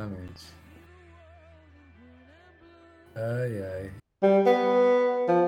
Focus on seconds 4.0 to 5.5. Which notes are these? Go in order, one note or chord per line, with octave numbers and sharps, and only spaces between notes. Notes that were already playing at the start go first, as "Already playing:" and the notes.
G3
B3
F3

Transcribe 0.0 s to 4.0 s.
Exatamente. Ai, ai.